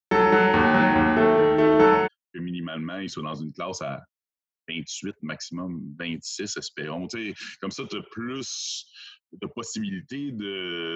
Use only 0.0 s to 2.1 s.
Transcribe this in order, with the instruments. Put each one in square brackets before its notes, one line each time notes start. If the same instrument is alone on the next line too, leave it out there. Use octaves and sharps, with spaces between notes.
[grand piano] F#3 A4
F#3
D#2
F#3
D#2
A3
D#3
A3
F#3 A4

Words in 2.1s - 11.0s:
que minimalement, il soit dans une classe à 28, maximum 26, espérons. comme ça, tu as plus de possibilités